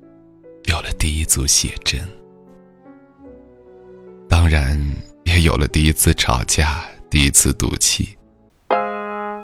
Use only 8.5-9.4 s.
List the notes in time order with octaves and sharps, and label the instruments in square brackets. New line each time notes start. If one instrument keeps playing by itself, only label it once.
[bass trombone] G#3 [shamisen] C5 F5 [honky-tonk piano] G#5 E6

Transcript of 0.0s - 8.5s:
有了第一组写真。当然，也有了第一次吵架，第一次赌气。